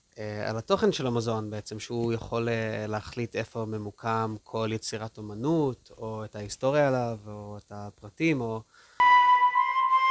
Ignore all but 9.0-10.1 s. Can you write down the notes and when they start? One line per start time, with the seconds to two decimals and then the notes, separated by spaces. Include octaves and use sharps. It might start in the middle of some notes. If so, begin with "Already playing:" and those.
Already playing: B5
9.55 C6
9.89 C6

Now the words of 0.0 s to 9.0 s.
אה, על התוכן של המוזיאון בעצם, שהוא יכול אה, להחליט איפה ממוקם כל יצירת אומנות, או את ההיסטוריה עליו, או את הפרטים, או,